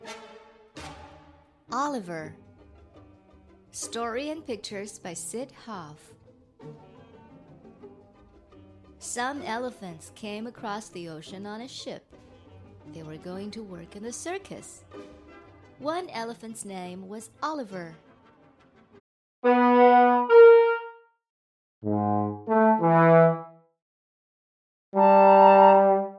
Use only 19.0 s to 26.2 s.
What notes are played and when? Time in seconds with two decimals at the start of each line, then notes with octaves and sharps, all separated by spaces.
19.45 B3
20.30 A#4
21.84 G#2
22.48 A3
22.80 E3
24.95 G3 A5 A#5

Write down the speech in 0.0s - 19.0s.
Oliver. Story and pictures by Syd Hoff. Some elephants came across the ocean on a ship. They were going to work in the circus. One elephant's name was Oliver.